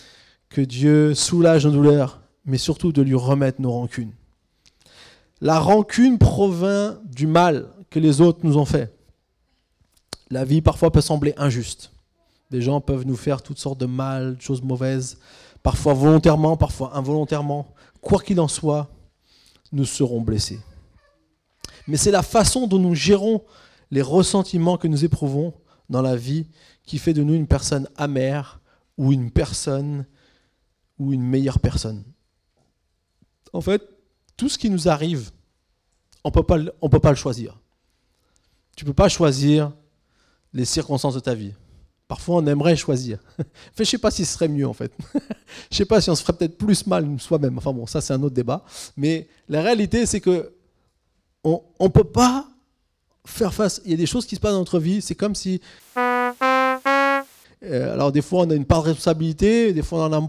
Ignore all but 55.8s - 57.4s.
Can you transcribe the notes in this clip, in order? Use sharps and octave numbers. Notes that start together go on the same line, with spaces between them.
B3
C4
C#4